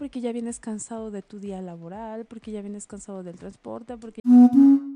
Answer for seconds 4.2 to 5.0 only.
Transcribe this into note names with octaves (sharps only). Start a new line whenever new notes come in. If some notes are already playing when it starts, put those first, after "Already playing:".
B3
C#4